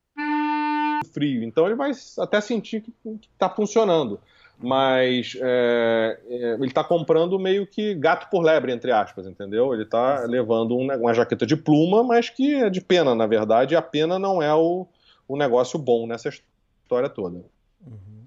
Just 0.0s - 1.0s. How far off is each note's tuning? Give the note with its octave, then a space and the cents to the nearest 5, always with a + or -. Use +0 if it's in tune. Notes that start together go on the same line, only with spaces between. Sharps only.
D4 +35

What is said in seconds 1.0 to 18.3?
frio, então ele vai até sentir que está funcionando. Mas é, é, ele está comprando meio que gato por lebre, entre aspas, entendeu? Ele está levando um, uma jaqueta de pluma, mas que é de pena, na verdade, e a pena não é o, o negócio bom nessa história toda. Uhum.